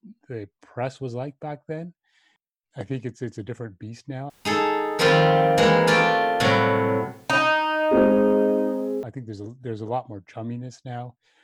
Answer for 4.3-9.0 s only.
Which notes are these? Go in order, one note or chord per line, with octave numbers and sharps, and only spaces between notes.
D#4 G#4 A4
D#3 F3 G3 C4 F4 G4
E3 G#3 A#3 A#4
A3 F4 G4 D5
A2 C3 F#3 G3
D#4
G#3 C4 G#4